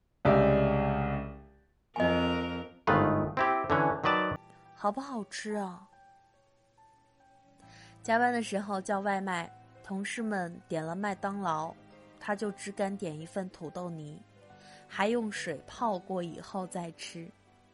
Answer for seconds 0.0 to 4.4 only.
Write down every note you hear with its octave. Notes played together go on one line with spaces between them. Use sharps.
C2 C#3 G#3 G4 D5 E5
F2 A#4 D#5 G#5
G1 G#2 D#3 A3 F4 B4
C4 E4 G4
D3 E3 C#4
D#3 F#3 B4 D5 A5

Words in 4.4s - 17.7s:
：“好不好吃啊？”加班的时候叫外卖，同事们点了麦当劳，他就只敢点一份土豆泥，还用水泡过以后再吃。